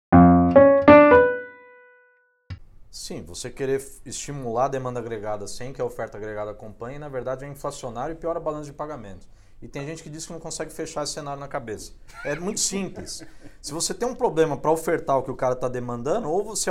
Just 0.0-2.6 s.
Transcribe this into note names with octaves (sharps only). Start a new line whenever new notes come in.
F2
C#4
D4
B4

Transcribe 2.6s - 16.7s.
Sim, você querer estimular a demanda agregada sem que a oferta agregada acompanhe, na verdade é inflacionário e piora a balança de pagamentos. E tem gente que diz que não consegue fechar esse cenário na cabeça. É muito simples. Se você tem um problema para ofertar o que o cara está demandando, ou você